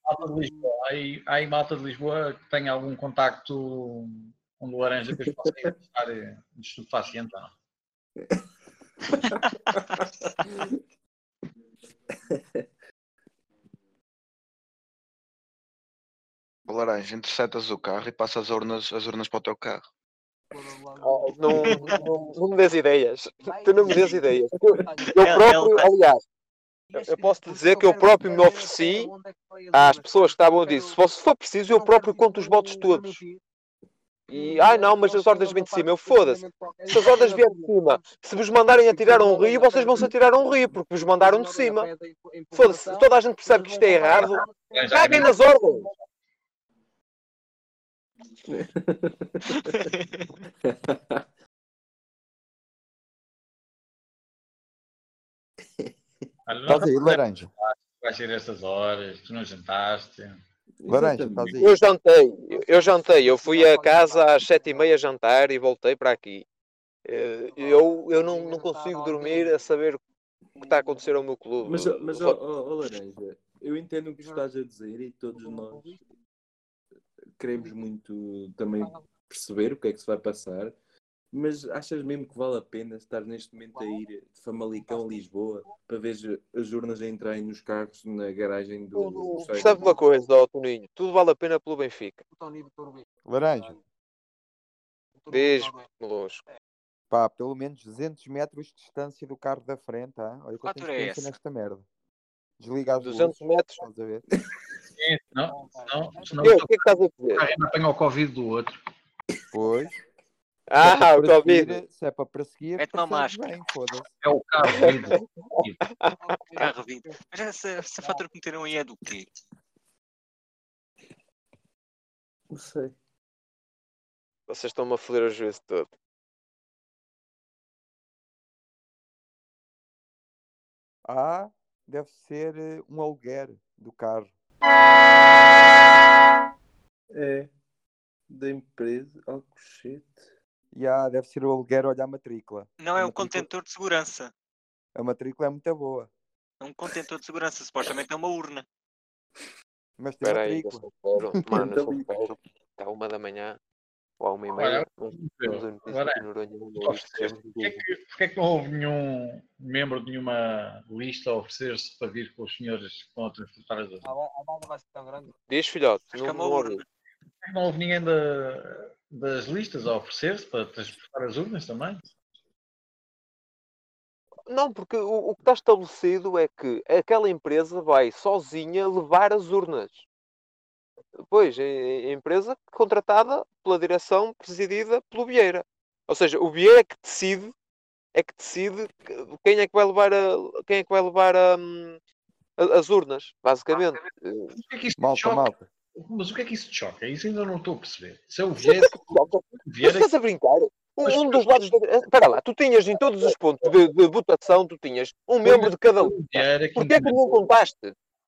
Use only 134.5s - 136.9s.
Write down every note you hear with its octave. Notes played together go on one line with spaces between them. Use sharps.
B3 C#4 E5 G#5 B5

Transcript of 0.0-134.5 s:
Malta de Lisboa, há aí, há aí malta de Lisboa que tem algum contacto com o laranja que eu possa ir buscar eh, de estupefaciente não? Laranja, interceptas o carro e passas as urnas, as urnas para o teu carro. Oh, não, não, não me des ideias. Tu não me des ideias. Eu, eu Ele- próprio, ele- aliás, eu, posso te dizer que eu próprio me ofereci às pessoas que estavam a dizer, se for, preciso, eu próprio conto os votos todos. E, ai não, mas as ordens vêm de cima. Eu foda-se. Se as ordens vierem de cima, se vos mandarem atirar um rio, vocês vão se atirar um rio, porque vos mandaram de cima. Foda-se, toda a gente percebe que isto é errado. Caguem nas ordens. Olha, Estás aí, laranja. vai ser estas horas, tu não jantaste. Laranja, estás aí. Eu jantei, eu jantei. Eu fui a casa às sete e meia jantar e voltei para aqui. Eh, Eu, eu não, não consigo dormir a saber o que está a acontecer ao meu clube. Mas, mas ó, ó, ó, Laranja, eu entendo o que estás a dizer e todos nós queremos muito também perceber o que é que se vai passar. Mas achas mesmo que vale a pena estar neste momento a ir de Famalicão a Lisboa para ver as urnas a entrarem nos carros na garagem do. Sabe uma coisa, ó, Toninho? Tudo vale a pena pelo Benfica. Laranja, Diz, Meloso. pá, pelo menos 200 metros de distância do carro da frente, ah? olha altura é nesta merda. Desliga as 200 luzes, metros. estás a ver? Sim, Não, não, senão Eu, o que é que estás a dizer? ainda apanha o Covid do outro. Pois, Ah, o Covid. Se é para perseguir, Mete uma máscara. bem. É o carro vivo. Carro 20. Mas essa, essa fatura que meteram aí é do quê? Não sei. Vocês estão-me a foder o juízo todo. Ah, deve ser eh, um aluguer do carro.